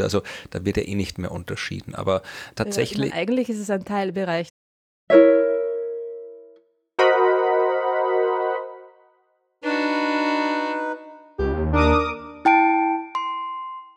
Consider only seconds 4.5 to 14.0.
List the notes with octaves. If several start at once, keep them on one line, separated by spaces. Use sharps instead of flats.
E4 A#4 C#5 E5
F#4 A#4 C5 D#5 F#5 B5
D4 D#4 F#4 B4
C#2 G4
D#2
D4 A#4 D6 D#6
E4 G5 A5 D7
C6